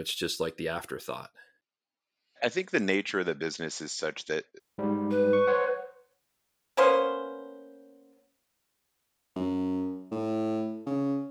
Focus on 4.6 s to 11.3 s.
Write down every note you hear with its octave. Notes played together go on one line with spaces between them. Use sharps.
G#2 G3
B4
C#6
C5 C#5 F#5
A#3 B3 C#4 C5
F#2
A2
C#3